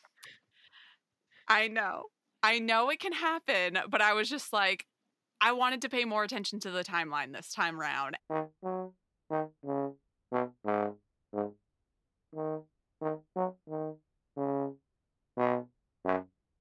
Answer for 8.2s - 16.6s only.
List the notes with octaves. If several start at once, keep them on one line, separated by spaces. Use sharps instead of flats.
D#3
F#3
D#3
C#3
B2
G#2
G#2
D#3
D#3
F#3
D#3
C#3
B2
F#2